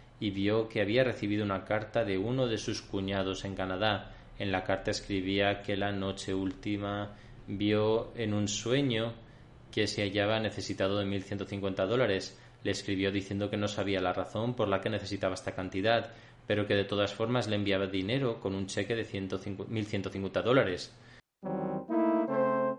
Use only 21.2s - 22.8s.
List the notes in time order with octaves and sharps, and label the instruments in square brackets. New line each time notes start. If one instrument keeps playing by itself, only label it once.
[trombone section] E2 D#3 F#3 G3 C4
A3 A#3 D#4 E4
C#3 A3 C4 C5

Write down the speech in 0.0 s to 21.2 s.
y vio que había recibido una carta de uno de sus cuñados en Canadá. En la carta escribía que la noche última vio en un sueño que se hallaba necesitado de 1.150 dólares. Le escribió diciendo que no sabía la razón por la que necesitaba esta cantidad, pero que de todas formas le enviaba dinero con un cheque de 1.150 dólares.